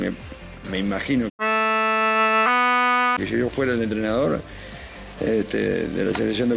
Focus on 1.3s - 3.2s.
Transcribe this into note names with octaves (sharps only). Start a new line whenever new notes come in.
A3
B3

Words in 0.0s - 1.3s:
me, imagino